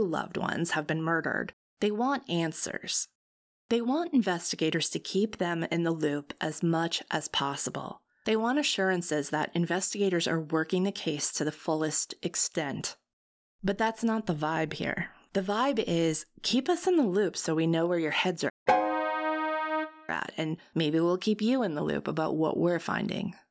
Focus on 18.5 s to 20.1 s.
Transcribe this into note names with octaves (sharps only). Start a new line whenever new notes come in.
D#4 C5 F#5 G#5